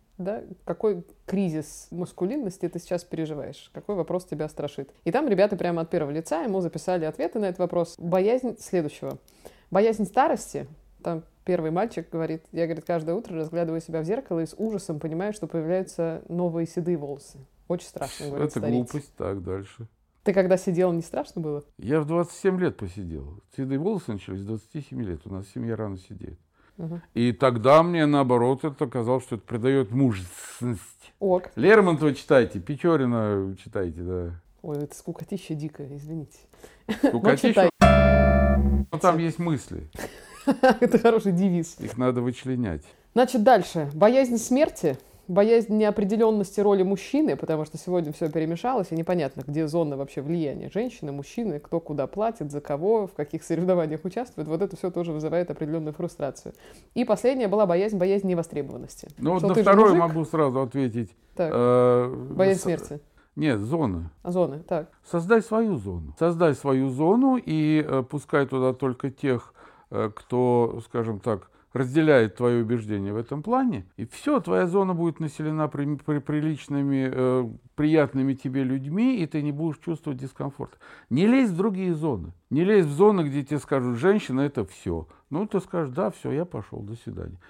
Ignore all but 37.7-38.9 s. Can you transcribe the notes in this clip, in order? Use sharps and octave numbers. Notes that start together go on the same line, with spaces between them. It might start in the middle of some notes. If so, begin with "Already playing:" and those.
C#2 G3 D5 E5 F5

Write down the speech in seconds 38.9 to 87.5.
но там есть мысли. Это хороший девиз. Их надо вычленять. Значит, дальше. Боязнь смерти, боязнь неопределенности роли мужчины, потому что сегодня все перемешалось, и непонятно, где зона вообще влияния женщины, мужчины, кто куда платит, за кого, в каких соревнованиях участвует. Вот это все тоже вызывает определенную фрустрацию. И последняя была боязнь, боязнь невостребованности. Ну вот на мужик? могу сразу ответить. Так, Э, боязнь смерти. Нет, зоны. А зоны, так. Создай свою зону. Создай свою зону и э, пускай туда только тех, э, кто, скажем так, разделяет твои убеждения в этом плане. И все, твоя зона будет населена при- при- приличными, э, приятными тебе людьми, и ты не будешь чувствовать дискомфорт. Не лезь в другие зоны. Не лезь в зоны, где тебе скажут, женщина это все. Ну, ты скажешь, да, все, я пошел, до свидания.